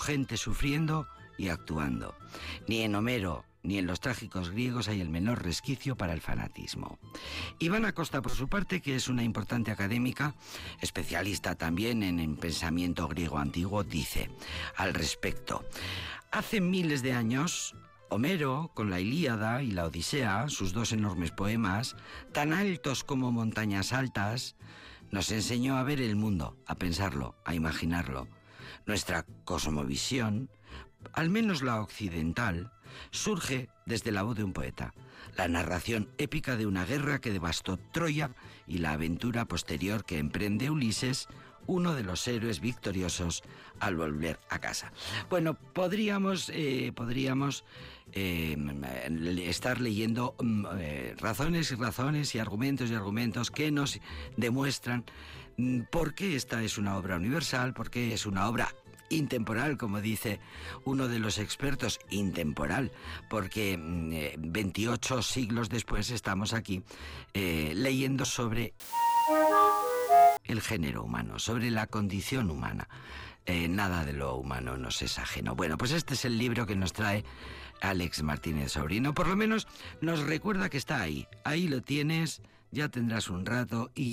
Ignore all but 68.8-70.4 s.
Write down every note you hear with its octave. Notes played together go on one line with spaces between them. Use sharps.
A#5
D#4 D#5 G5
G#4 D6
B4
G#4 F5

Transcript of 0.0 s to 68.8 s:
gente sufriendo y actuando. Ni en Homero ni en los trágicos griegos hay el menor resquicio para el fanatismo. Iván Acosta, por su parte, que es una importante académica, especialista también en el pensamiento griego antiguo, dice al respecto, hace miles de años Homero, con la Ilíada y la Odisea, sus dos enormes poemas, tan altos como montañas altas, nos enseñó a ver el mundo, a pensarlo, a imaginarlo. Nuestra cosmovisión, al menos la occidental, surge desde la voz de un poeta, la narración épica de una guerra que devastó Troya y la aventura posterior que emprende Ulises uno de los héroes victoriosos al volver a casa. Bueno, podríamos, eh, podríamos eh, estar leyendo mm, eh, razones y razones y argumentos y argumentos que nos demuestran mm, por qué esta es una obra universal, por qué es una obra intemporal, como dice uno de los expertos, intemporal, porque 28 mm, siglos después estamos aquí leyendo sobre